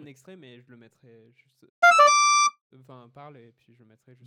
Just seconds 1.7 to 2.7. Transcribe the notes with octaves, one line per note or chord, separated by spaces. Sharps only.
F5
E6
D5
D6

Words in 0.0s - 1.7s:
un extrait, mais je le mettrai juste.